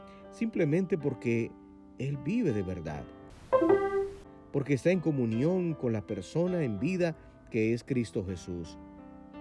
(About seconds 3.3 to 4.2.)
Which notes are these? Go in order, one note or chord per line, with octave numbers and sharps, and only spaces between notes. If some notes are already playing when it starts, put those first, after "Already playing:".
C5
E4
G4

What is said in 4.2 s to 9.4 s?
porque está en comunión con la persona en vida que es Cristo Jesús.